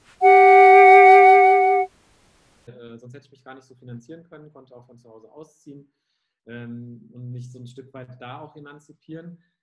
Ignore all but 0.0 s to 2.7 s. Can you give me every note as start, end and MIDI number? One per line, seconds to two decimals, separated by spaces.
0.22 1.79 67
0.22 1.79 78